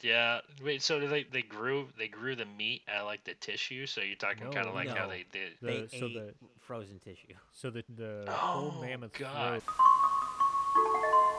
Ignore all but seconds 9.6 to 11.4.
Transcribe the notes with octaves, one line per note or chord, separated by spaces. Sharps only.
D#6
C6
C#6
D#6
D#6
C#6
D#4 F#4 A4 C#6
A5
F#5
D#5
C6